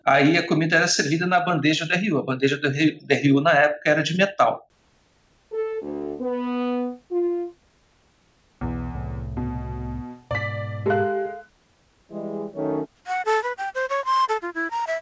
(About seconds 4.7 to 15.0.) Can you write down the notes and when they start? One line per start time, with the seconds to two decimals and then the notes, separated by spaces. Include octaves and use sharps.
5.52 A4
5.82 D2
6.20 B3
7.11 F4
8.61 B1 E2 B2
8.94 C2 A2
9.37 B2
10.31 G#2 B2 D5 B6
10.86 G#3 G4 A4 A#4 F5 F#6
12.10 E3 G3 G#3
12.55 F#2 D#3 A3 C#4
13.07 F#5
13.25 A4
13.44 B4
13.58 G5
13.75 C5
13.89 C#5
14.05 C6
14.29 A4
14.42 F4
14.54 E4
14.71 A#5
14.87 E5